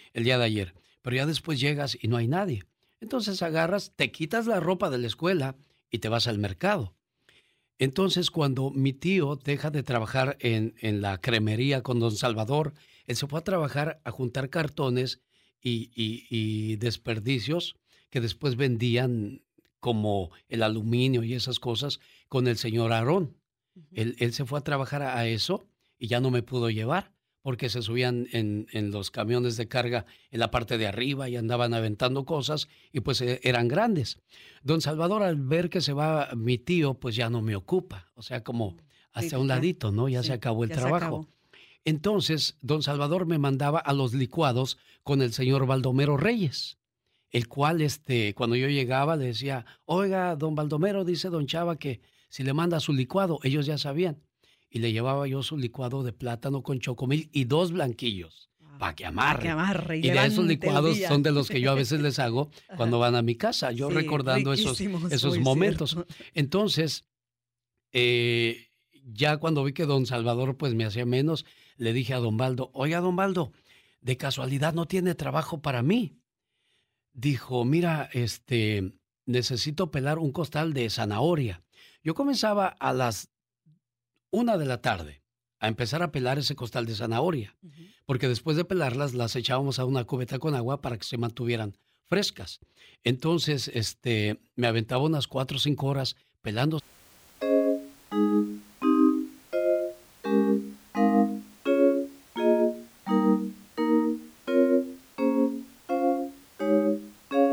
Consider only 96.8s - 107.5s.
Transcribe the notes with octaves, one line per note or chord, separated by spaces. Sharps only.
C#4 G#4 C5 D#5
G#3 D#4 G#4
C4 D#4 G4
F4 C5 D#5
G#3 C#4 G4 A#4
G#3 C4 D#4 A#4 F5
C#4 F4 G#4 C#5
A#3 F4 G#4 D#5
G3 A#3 D#4 A#4
A#3 D#4 A#4
C4 F4 A#4 C#5
A#3 C#4 G#4 C5
C#4 F4 C5 F5
G#3 D#4 G4 C#5
C#4 G#4 C#5 F5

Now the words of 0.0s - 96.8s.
el día de ayer, pero ya después llegas y no hay nadie. Entonces agarras, te quitas la ropa de la escuela y te vas al mercado. Entonces cuando mi tío deja de trabajar en, en la cremería con don Salvador, él se fue a trabajar a juntar cartones y, y desperdicios que después vendían como el aluminio y esas cosas con el señor Aarón. él, se fue a trabajar a eso y ya no me pudo llevar porque se subían en, los camiones de carga en la parte de arriba y andaban aventando cosas y pues eh, eran grandes. Don Salvador al ver que se va mi tío pues ya no me ocupa, o sea como hacia un ladito, ¿no? Ya se acabó el trabajo. Entonces, don Salvador me mandaba a los licuados con el señor Baldomero Reyes el cual este, cuando yo llegaba le decía, oiga, don Baldomero, dice don Chava que si le manda su licuado, ellos ya sabían. Y le llevaba yo su licuado de plátano con chocomil y dos blanquillos. Ah, para que amarre. y, de esos licuados son de los que yo a veces les hago cuando van a mi casa, yo recordando esos, esos momentos. Entonces, eh, ya cuando vi que don Salvador pues me hacía menos, le dije a don Baldo, oiga don Baldo, de casualidad no tiene trabajo para mí dijo, mira, este, necesito pelar un costal de zanahoria. Yo comenzaba a las una de la tarde a empezar a pelar ese costal de zanahoria, porque después de pelarlas las echábamos a una cubeta con agua para que se mantuvieran frescas. Entonces, este, me aventaba unas cuatro o cinco horas pelando